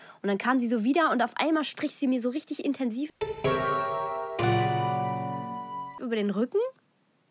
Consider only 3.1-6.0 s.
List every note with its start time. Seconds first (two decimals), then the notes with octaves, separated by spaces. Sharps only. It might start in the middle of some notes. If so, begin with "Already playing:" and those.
3.21 A4
3.45 C3 G4 A#4 C#5 E5
4.39 A#2 C#3 F#3 F4 D5 F#5 B5